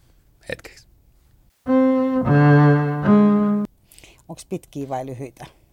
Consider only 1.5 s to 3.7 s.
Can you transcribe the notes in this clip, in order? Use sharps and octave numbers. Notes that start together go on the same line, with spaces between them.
C4
D3
G#3